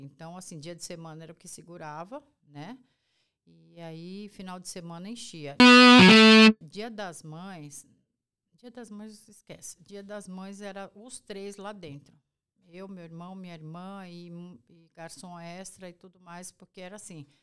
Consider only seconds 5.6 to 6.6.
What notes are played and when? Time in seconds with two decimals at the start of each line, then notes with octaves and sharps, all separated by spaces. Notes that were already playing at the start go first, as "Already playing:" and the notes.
Already playing: B3
5.99 F#3
6.08 A3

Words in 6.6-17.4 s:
Dia das Mães, Dia das Mães esquece. Dia das Mães era os três lá dentro. Eu, meu irmão, minha irmã e, e garçom extra e tudo mais, porque era assim,